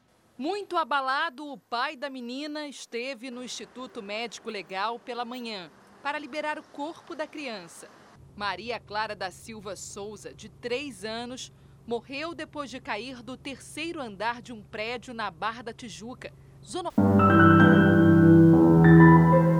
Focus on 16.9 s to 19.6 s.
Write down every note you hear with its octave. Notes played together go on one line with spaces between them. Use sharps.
G2
E6
E3 G6
F#6
G2 G6
E3
E3
E2
E3 A6
B5
E3 B5
C5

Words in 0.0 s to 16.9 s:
Muito abalado, o pai da menina esteve no Instituto Médico Legal pela manhã para liberar o corpo da criança. Maria Clara da Silva Souza, de 3 anos, morreu depois de cair do terceiro andar de um prédio na Barra da Tijuca, zona